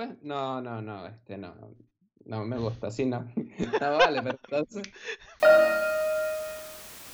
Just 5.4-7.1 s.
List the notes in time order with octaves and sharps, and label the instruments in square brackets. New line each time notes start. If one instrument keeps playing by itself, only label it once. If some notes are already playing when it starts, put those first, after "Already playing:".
[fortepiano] D#5 F6